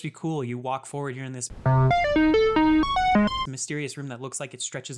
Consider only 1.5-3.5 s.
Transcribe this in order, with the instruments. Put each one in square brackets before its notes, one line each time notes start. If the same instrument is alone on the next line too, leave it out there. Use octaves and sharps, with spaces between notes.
[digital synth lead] C3
F5
D5
D#4
A4
D#4
C#6
F#5
G#3
C6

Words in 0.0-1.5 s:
to be cool. You walk forward, you're in this